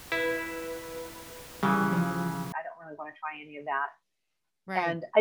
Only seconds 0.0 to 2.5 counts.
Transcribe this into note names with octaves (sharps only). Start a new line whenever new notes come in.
E4 B4
C#3 E3 G3
F3